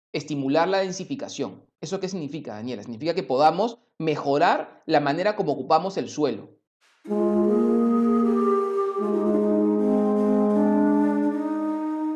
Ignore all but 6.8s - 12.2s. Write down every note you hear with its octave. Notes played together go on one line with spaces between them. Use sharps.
D#4
G#3 F4
G4
A#3 G#4
G4
G#3 F4
D#4
F4
D4
D#4
C4
C4
C4
D4
D4
D#4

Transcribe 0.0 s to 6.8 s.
Estimular la densificación. ¿Eso qué significa, Daniela? Significa que podamos mejorar la manera como ocupamos el suelo.